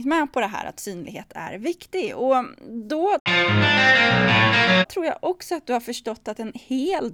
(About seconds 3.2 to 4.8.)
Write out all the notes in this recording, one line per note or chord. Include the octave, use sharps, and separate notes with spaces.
F3
G#2
D4
C4
A#3
B1
A2
A#3
F#3